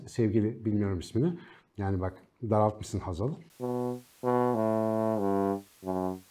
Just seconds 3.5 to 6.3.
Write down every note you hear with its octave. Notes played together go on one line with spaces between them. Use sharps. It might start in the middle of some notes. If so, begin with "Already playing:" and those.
B2
B2
A2
G2
F#2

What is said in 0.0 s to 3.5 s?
Sevgili bilmiyorum ismini. Yani bak daraltmışsın Hazal.